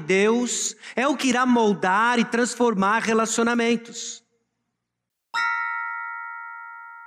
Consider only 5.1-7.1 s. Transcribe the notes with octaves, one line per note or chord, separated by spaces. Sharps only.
A#5 E6 F6 A#6 B6 C#7